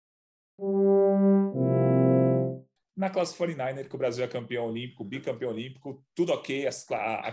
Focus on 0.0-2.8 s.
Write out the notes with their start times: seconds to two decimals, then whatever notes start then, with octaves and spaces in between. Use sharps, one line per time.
0.62 G3
1.54 C3 F3 G3 A#3 C4 E4